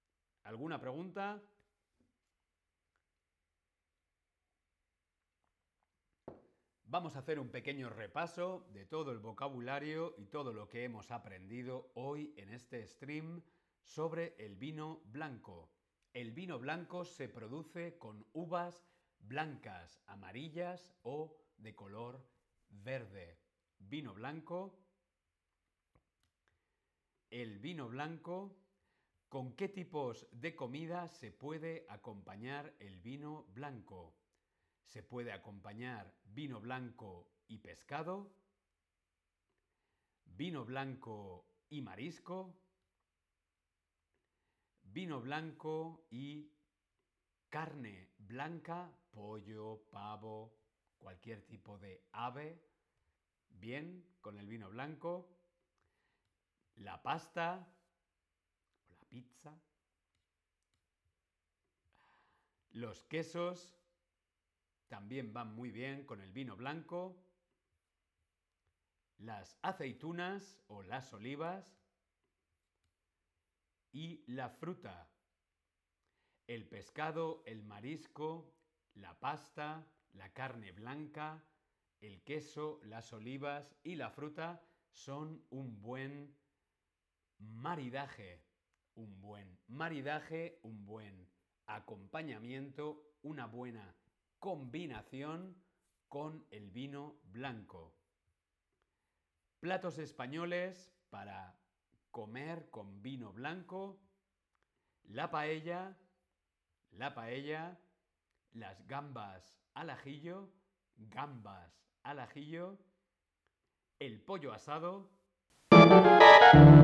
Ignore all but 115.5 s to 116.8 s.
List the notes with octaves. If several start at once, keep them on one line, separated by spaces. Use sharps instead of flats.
E3 F3 G#3 A3 D5 D6
F#3 G4 A4 D5
F4 G#4
A4 D5 D#5 G#5 A#5 B5
A#4 F5 F#5 G#5
D2 D3 E3